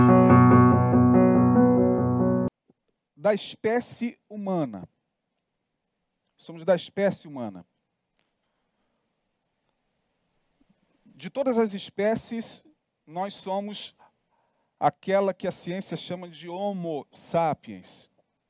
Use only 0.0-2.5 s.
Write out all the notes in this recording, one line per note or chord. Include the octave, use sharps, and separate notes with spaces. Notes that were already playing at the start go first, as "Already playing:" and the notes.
Already playing: B2
F#3
B2
B2
B2
B2
F#3
B2
B3
F#3
B2
F#3